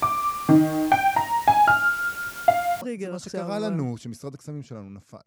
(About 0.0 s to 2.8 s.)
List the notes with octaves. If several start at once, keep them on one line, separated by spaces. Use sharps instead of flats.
D6
D#3
G5
A#5
G#5
F6
F5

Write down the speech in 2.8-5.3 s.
טריגר זה מה עכשיו, שקרה אבל- לנו, שמשרד הקסמים שלנו נפל.